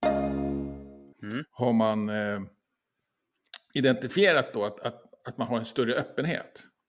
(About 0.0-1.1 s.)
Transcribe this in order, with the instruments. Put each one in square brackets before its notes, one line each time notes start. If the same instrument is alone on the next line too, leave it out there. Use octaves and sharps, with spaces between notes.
[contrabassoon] C#2 [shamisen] F4 D#5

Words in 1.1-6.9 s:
Mm. Har man eh, identifierat då att, att, att man har en större öppenhet.